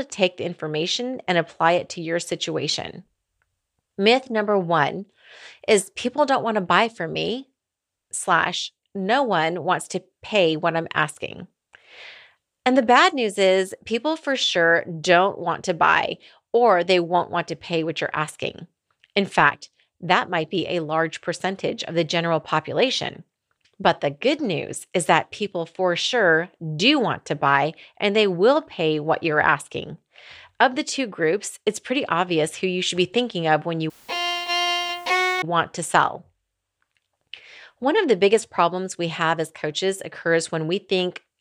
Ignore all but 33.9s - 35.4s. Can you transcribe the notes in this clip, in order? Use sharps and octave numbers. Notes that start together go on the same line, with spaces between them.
F4
F4
F#4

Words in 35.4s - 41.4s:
want to sell. One of the biggest problems we have as coaches occurs when we think